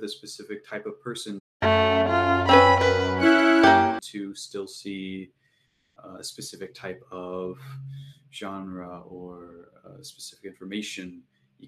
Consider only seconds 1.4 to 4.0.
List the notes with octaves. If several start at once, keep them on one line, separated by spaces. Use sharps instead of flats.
F#2 A3
F4
C4 C#4 B4 B5
A#4 B4
C#4 E4 F#6 C#7
F#2 A#3 G4